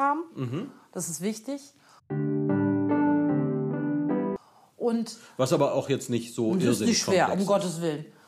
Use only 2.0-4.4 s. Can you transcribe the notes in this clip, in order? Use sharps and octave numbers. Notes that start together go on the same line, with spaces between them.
D3 A3 D4 G4
A2 G3 D4 G4
E3 B3 D4 A4
D3 A3 C4 G4
E3 B3 D4
G3 B3 E4 G4